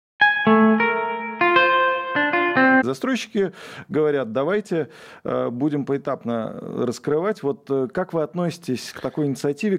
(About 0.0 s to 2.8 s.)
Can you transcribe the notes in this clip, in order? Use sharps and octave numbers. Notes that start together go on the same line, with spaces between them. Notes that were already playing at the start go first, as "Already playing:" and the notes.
G#5
A3
A#4
F4
C5
D4
F4
C4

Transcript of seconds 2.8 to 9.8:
Застройщики говорят, давайте э, будем поэтапно раскрывать. Вот э, как вы относитесь к такой инициативе?